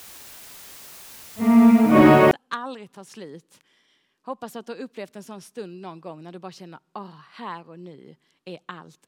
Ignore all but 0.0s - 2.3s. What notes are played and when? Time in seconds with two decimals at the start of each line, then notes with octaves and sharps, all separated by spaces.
1.40 A3 A#3
1.91 D3 D#4 F#4 C#5 D#5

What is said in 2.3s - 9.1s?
det aldrig tar slut. Hoppas att du har upplevt en sån stund någon gång när du bara känner, oh, här och nu är allt